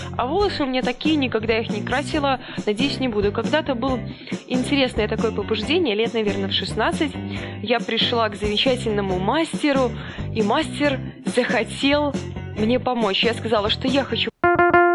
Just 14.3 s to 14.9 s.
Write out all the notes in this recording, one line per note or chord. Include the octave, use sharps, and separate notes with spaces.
F4
F4
F4